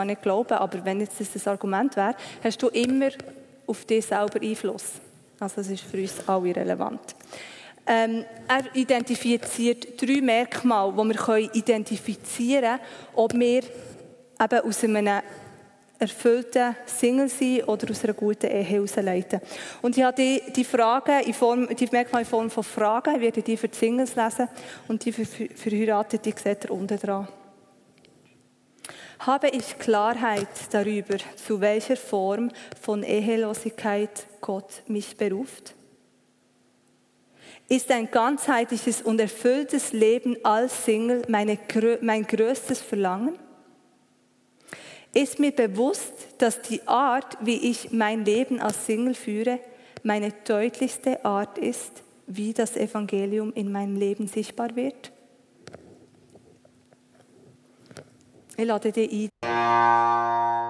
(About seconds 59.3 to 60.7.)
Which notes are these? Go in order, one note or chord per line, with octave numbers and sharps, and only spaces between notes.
A#2